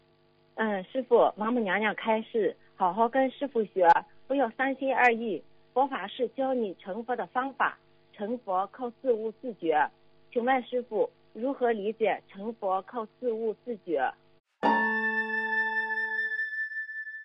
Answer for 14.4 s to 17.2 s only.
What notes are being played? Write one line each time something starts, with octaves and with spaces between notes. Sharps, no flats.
A3 A5 A#5 A6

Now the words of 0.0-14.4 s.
嗯，师傅，王母娘娘开示，好好跟师傅学，不要三心二意。佛法是教你成佛的方法，成佛靠自悟自觉。请问师傅，如何理解成佛靠自悟自觉？